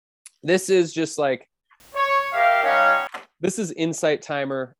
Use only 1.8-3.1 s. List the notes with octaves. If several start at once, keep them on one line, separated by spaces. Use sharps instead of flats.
C#5
G4 A#4 E5 F5
G3 C#4 D#4 C#5 F5 F#5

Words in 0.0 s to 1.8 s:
this is just like